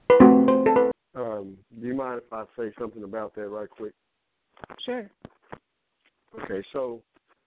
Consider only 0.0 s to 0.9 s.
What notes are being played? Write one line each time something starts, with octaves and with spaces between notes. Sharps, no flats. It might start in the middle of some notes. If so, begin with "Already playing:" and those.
B4
A3 C4 F#4 C5
C5
A4
B4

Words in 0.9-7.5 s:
um, do you mind if I say something about that right quick? Sure. Okay, so